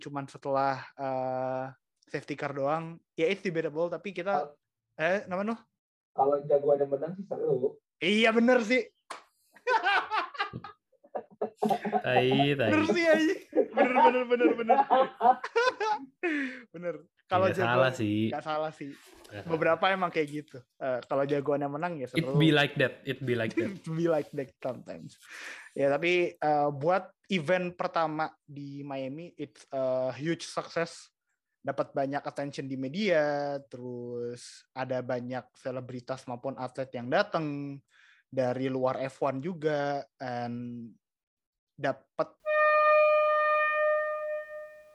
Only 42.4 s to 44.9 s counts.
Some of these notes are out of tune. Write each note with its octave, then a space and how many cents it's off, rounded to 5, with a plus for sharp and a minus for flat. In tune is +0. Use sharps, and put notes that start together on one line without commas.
D#5 -40